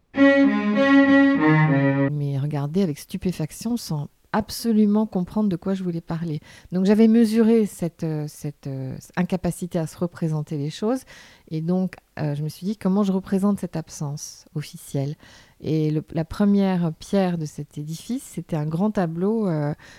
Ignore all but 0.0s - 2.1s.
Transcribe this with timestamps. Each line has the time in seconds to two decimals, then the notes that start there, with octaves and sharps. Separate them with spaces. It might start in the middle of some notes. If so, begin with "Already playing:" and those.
0.17 C#4
0.48 G#3
0.78 C#4
1.08 C#4
1.39 D#3
1.69 C#3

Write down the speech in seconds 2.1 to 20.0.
m'ait regardé avec stupéfaction sans absolument comprendre de quoi je voulais parler. Donc j'avais mesuré cette, euh, cette incapacité à se représenter les choses et donc je me suis dit comment je représente cette absence officielle? Et la première pierre de cet édifice, c'était un grand tableau euh,